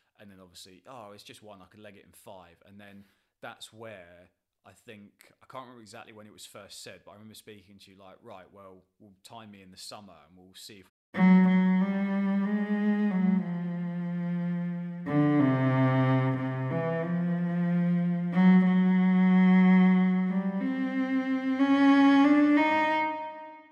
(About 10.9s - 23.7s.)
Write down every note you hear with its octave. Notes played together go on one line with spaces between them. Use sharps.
F#3
F#3
G3
G#3
F#3
F3
D3
C3
C3
E3
F3
F#3
F#3
G3
C4
C#4
D4
D#4